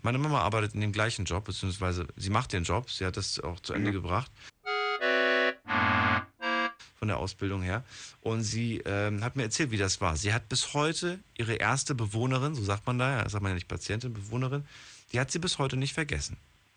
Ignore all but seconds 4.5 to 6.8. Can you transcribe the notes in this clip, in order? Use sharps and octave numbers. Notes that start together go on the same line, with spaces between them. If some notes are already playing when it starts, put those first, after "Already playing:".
G#4 F#5 F6
C4 F#4 B4 C#5 D5 E5
F#2 A2 G#3 A#3 B3 D4
A#3 E4 C5 A#5